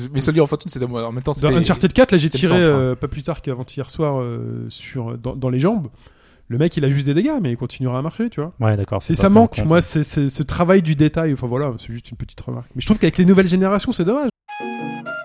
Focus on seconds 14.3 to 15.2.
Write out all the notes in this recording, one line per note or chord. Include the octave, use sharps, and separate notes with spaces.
G#5
A#3 F#4
C#3 E3 A#3
D#5 E5 F6